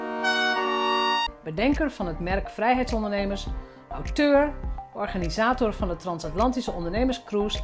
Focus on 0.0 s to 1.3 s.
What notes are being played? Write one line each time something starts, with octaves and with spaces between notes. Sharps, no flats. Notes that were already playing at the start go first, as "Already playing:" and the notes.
Already playing: A#3 D#4 F#4
F#5
A#3 D4 F#4 A#5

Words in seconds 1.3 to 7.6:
bedenker van het merk Vrijheidsondernemers, auteur, organisator van de Transatlantische Ondernemerscruise